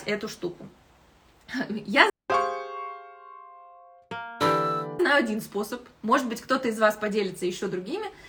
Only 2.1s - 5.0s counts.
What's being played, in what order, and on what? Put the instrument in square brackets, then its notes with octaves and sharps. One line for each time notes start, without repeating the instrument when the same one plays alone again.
[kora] G4 G#4 [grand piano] C5 F5 C#6
[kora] A#3
[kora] D3 E3 G4 [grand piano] D5 B5 [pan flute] E6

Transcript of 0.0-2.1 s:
эту штуку? Я